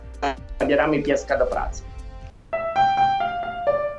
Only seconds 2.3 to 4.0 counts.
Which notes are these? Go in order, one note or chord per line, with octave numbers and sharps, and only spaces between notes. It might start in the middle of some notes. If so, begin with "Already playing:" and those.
E5
G5
G5
F5
F5
D5